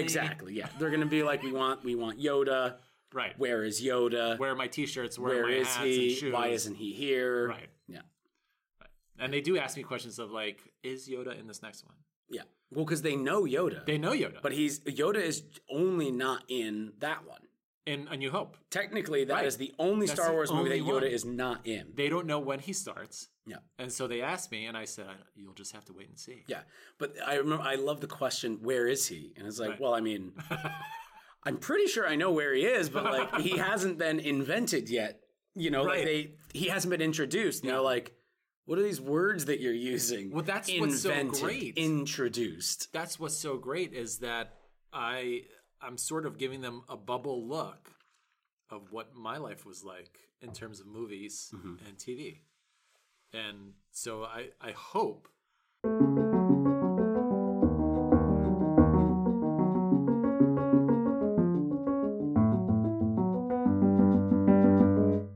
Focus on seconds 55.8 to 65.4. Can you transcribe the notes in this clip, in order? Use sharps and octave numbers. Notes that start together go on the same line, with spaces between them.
A3
C#3
A3
F#3
C#3
C#4
F#3
A3
B3
G3
B3
D#2
D#3
B3
D#2
G3
F#3
D#3
D#2
F#3
F#3
A#3
D#3
F#3
F#3
C#3
A#3
C#4
C#3
C#4
C#3
A#3
C#4
G#3
F3
D3
C#4
C#4
G#3
D3
A2
F#3
A2
E4
A2
F#3
B3
B3
G2
G3
G2
G2
G2
G3
G2
G2
G#3